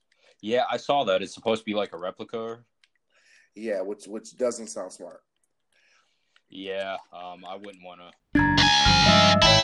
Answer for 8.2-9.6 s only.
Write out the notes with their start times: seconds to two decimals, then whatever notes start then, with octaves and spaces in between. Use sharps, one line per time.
8.35 F#1 E2 D4 A#5 G#6 A6
8.58 C#2 G#5
8.85 G1 F#2 F3 F6
9.06 G2 F3 G#3 D#5 E5 E6
9.42 G#1 A2 E4 C#5 E5 G5 A5